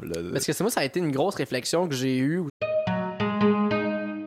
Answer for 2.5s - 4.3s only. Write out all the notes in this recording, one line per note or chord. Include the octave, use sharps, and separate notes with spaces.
D#5
F#3
G#3
G#3
D#4